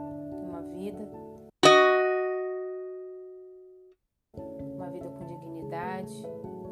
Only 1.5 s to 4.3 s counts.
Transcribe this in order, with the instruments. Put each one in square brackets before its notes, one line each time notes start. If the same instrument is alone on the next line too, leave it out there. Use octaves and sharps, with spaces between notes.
[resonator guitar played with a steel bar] F#4 D#5